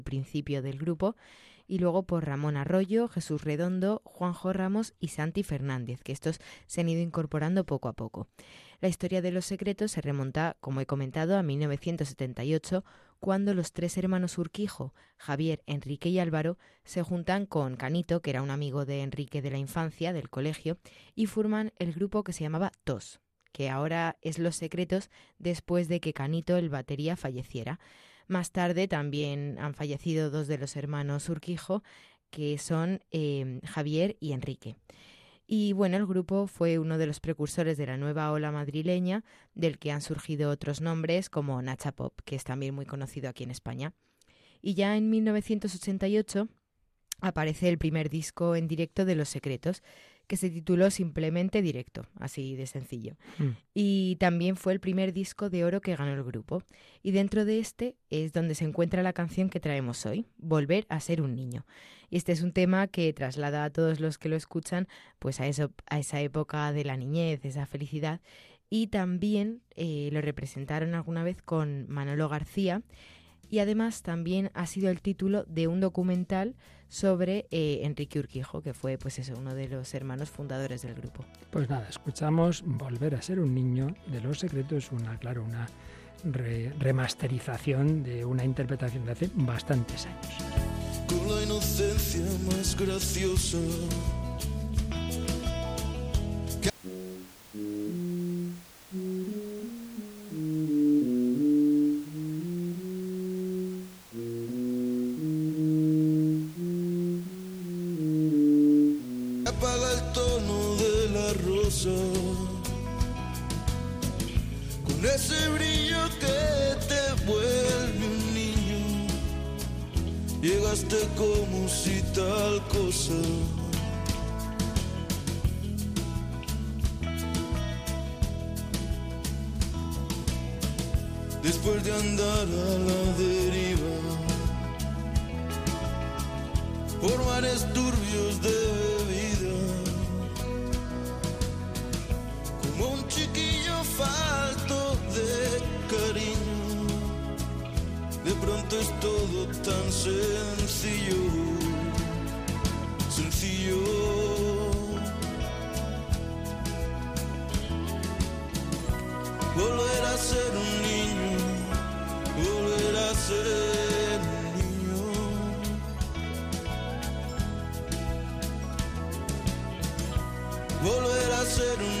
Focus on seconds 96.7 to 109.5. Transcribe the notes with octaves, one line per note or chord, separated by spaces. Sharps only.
F#2
G#2
F3
F#3
G#3
A#3
G#3
D#3
D3
B2
D3
D#3
F3
F#3
A#2
B2
D#3
D#3
F3
F#3
F3
D#3
D3
B2